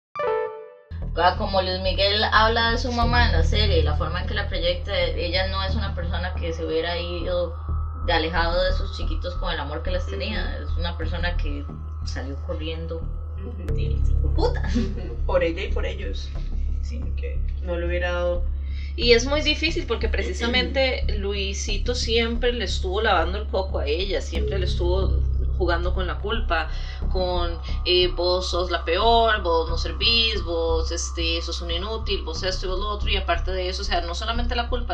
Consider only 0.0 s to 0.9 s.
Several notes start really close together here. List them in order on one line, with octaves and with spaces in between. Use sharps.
D6 D5 B4 A4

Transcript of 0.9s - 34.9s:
ah, como Luis Miguel habla de su mamá en la serie y la forma en que la proyecta, ella no es una persona que se hubiera ido de alejado de sus chiquitos con el amor que les tenía. Es una persona que salió corriendo de puta. Por ella y por ellos. Sí, que no le hubiera dado. Y es muy difícil porque precisamente Luisito siempre le estuvo lavando el coco a ella, siempre le estuvo jugando con la culpa, con eh, vos sos la peor, vos no servís, vos este, sos un inútil, vos esto y vos lo otro, y aparte de eso, o sea, no solamente la culpa